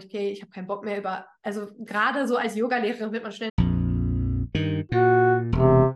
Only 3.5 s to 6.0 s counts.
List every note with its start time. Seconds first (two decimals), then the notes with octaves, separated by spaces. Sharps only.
3.58 A#1 F2
4.55 G2 D#3
4.92 A#2 F#4
5.52 E1 C3